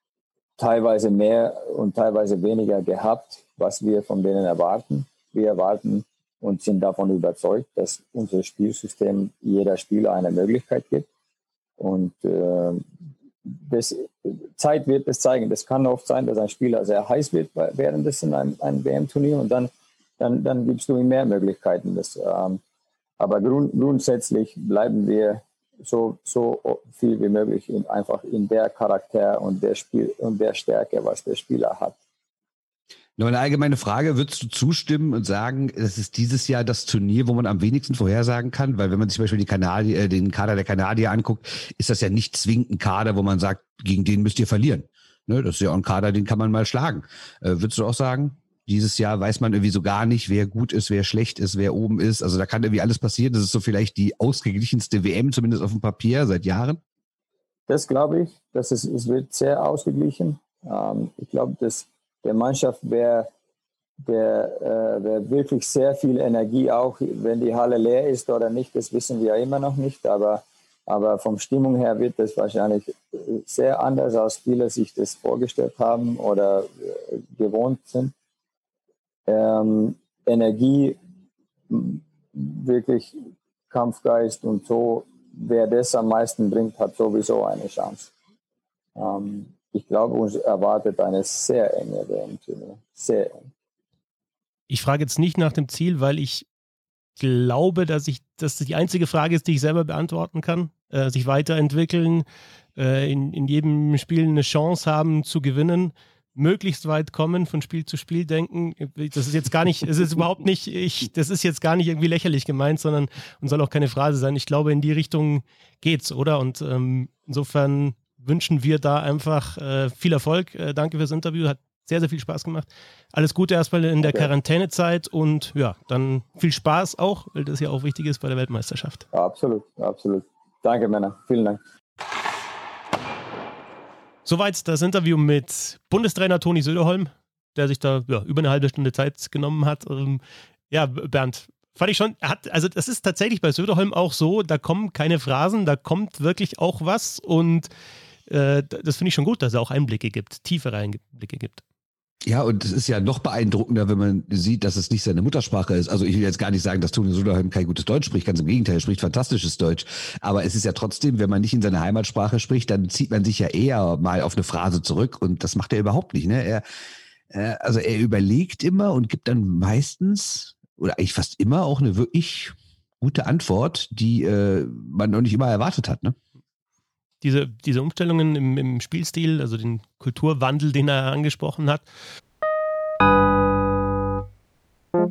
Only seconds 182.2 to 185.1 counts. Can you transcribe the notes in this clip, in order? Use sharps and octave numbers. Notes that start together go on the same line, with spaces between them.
D#5
G#1 G2 B4 G#5 D#6
F3 G#3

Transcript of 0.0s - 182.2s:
teilweise mehr und teilweise weniger gehabt, was wir von denen erwarten. Wir erwarten und sind davon überzeugt, dass unser Spielsystem jeder Spieler eine Möglichkeit gibt. Und äh, das, Zeit wird es zeigen. Das kann oft sein, dass ein Spieler sehr heiß wird währenddessen ein, ein WM-Turnier und dann, dann, dann gibst du ihm mehr Möglichkeiten. Das, ähm, aber grund, grundsätzlich bleiben wir so, so viel wie möglich in, einfach in der Charakter und der Spiel und der Stärke, was der Spieler hat. Nur eine allgemeine Frage, würdest du zustimmen und sagen, es ist dieses Jahr das Turnier, wo man am wenigsten vorhersagen kann? Weil wenn man sich zum Beispiel die Kanadier, äh, den Kader der Kanadier anguckt, ist das ja nicht zwingend ein Kader, wo man sagt, gegen den müsst ihr verlieren. Ne, das ist ja auch ein Kader, den kann man mal schlagen. Äh, würdest du auch sagen, dieses Jahr weiß man irgendwie so gar nicht, wer gut ist, wer schlecht ist, wer oben ist. Also da kann irgendwie alles passieren. Das ist so vielleicht die ausgeglichenste WM, zumindest auf dem Papier, seit Jahren. Das glaube ich. Das ist, es wird sehr ausgeglichen. Ähm, ich glaube, dass der Mannschaft wäre der, äh, wär wirklich sehr viel Energie, auch wenn die Halle leer ist oder nicht, das wissen wir ja immer noch nicht. Aber, aber vom Stimmung her wird das wahrscheinlich sehr anders, als viele sich das vorgestellt haben oder äh, gewohnt sind ähm, Energie, wirklich Kampfgeist und so, wer das am meisten bringt, hat sowieso eine Chance. Ähm, ich glaube, uns erwartet eine sehr enge WM-Turnier. Sehr eng. Ich frage jetzt nicht nach dem Ziel, weil ich glaube, dass ich, das die einzige Frage ist, die ich selber beantworten kann. Äh, sich weiterentwickeln, äh, in, in jedem Spiel eine Chance haben zu gewinnen möglichst weit kommen, von Spiel zu Spiel denken. Das ist jetzt gar nicht, es ist überhaupt nicht, ich, das ist jetzt gar nicht irgendwie lächerlich gemeint, sondern und soll auch keine Phrase sein. Ich glaube, in die Richtung geht's, oder? Und ähm, insofern wünschen wir da einfach äh, viel Erfolg. Äh, danke fürs Interview, hat sehr, sehr viel Spaß gemacht. Alles Gute erstmal in der okay. Quarantänezeit und ja, dann viel Spaß auch, weil das ja auch wichtig ist bei der Weltmeisterschaft. absolut, absolut. Danke, Männer. Vielen Dank. Soweit das Interview mit Bundestrainer Toni Söderholm, der sich da ja, über eine halbe Stunde Zeit genommen hat. Ähm, ja, Bernd, fand ich schon, hat, also das ist tatsächlich bei Söderholm auch so, da kommen keine Phrasen, da kommt wirklich auch was und äh, das finde ich schon gut, dass er auch Einblicke gibt, tiefere Einblicke gibt. Ja, und es ist ja noch beeindruckender, wenn man sieht, dass es nicht seine Muttersprache ist. Also ich will jetzt gar nicht sagen, dass Toni Soderheim kein gutes Deutsch spricht, ganz im Gegenteil, er spricht fantastisches Deutsch. Aber es ist ja trotzdem, wenn man nicht in seiner Heimatsprache spricht, dann zieht man sich ja eher mal auf eine Phrase zurück und das macht er überhaupt nicht. Ne? Er, äh, also er überlegt immer und gibt dann meistens oder eigentlich fast immer auch eine wirklich gute Antwort, die äh, man noch nicht immer erwartet hat. Ne? Diese, diese Umstellungen im, im Spielstil, also den Kulturwandel, den er angesprochen hat,